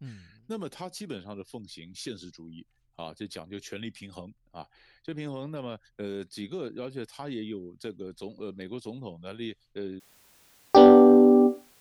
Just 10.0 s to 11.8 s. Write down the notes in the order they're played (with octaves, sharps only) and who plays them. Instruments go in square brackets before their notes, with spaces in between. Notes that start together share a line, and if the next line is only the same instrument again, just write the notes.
[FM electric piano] B3 D4 G4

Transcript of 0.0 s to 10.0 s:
嗯，那么它基本上是奉行现实主义。啊，就讲究权力平衡啊，这平衡，那么呃几个，而且他也有这个总呃美国总统的力，呃